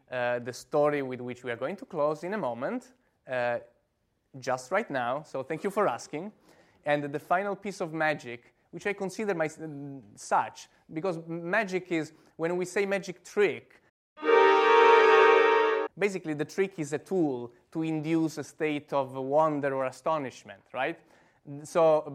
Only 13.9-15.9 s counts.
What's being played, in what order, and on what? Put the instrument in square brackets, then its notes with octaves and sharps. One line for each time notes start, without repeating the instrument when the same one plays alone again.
[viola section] D#4 G4 A4 A#4 C#5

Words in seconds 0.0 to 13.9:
uh, the story with which we are going to close in a moment, uh, just right now. So thank you for asking. And the final piece of magic, which I consider my, such, because magic is, when we say magic trick,